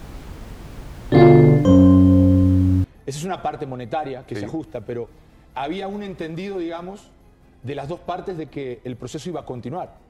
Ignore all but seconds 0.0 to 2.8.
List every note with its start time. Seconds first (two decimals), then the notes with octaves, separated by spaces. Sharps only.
1.12 B2 D3 D4 F4
1.65 F#2 C5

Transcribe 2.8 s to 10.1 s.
Esa es una parte monetaria que se ajusta, pero había un entendido, digamos, de las dos partes de que el proceso iba a continuar.